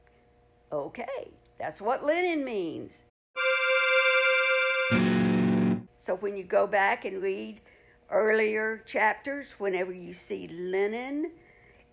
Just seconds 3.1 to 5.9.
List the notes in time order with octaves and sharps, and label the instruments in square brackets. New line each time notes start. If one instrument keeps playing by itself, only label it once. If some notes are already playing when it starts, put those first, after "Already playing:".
[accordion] C5 D6 F6
[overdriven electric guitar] A#2 F#3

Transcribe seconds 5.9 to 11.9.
So when you go back and read earlier chapters, whenever you see linen,